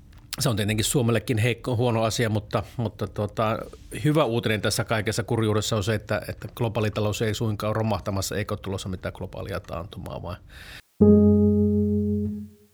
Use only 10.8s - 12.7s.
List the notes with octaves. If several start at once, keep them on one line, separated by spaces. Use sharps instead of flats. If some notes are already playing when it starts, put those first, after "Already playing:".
F#2 G#3 G#4